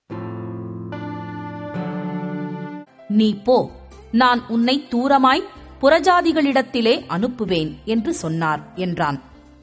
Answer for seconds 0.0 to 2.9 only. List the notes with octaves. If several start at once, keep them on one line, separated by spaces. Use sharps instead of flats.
F2 A2 F3
D4
D3 F3 F#3